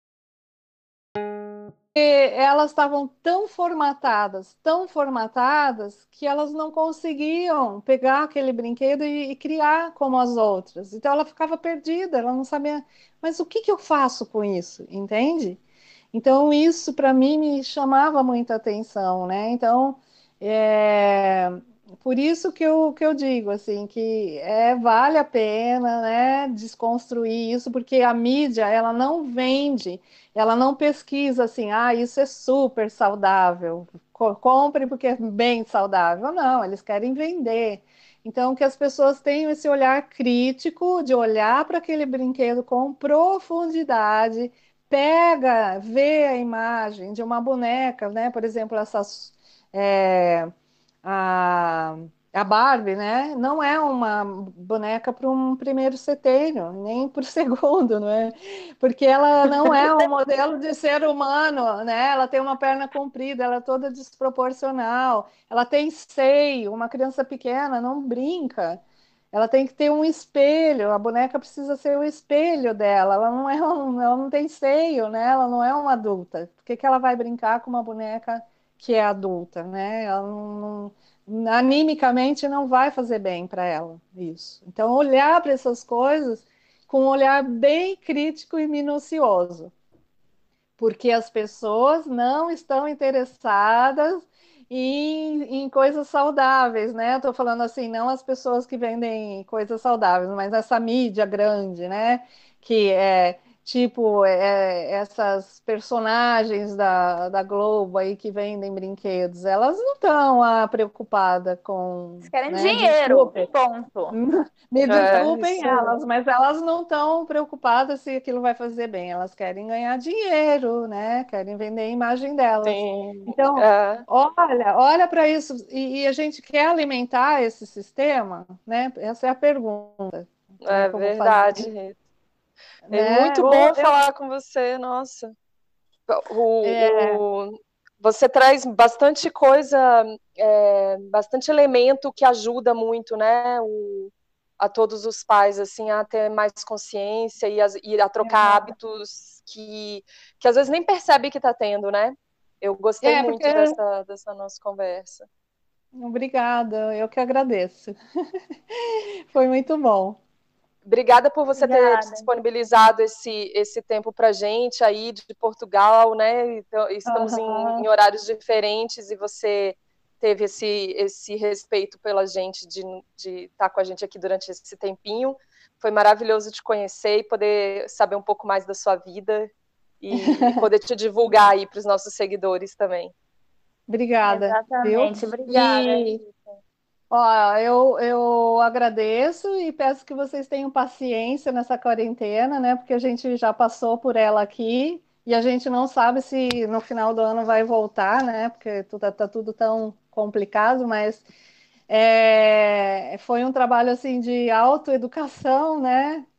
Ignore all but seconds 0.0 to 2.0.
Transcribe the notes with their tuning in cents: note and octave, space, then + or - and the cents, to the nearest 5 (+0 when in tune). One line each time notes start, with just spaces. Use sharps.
G#3 -5 G#4 +0